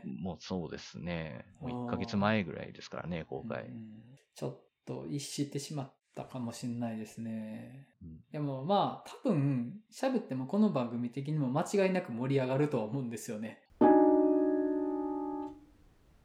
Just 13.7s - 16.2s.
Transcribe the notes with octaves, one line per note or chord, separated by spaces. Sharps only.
D4 D#4 F#4 G#5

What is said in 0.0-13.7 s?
もうそうですね。もうあー1ヶ月前ぐらいですからね、公開。うんちょっと逸してしまったかもしれないですね。うんでもまあ、多分、喋ってもこの番組的にも間違いなく盛り上がるとは思うんですよね。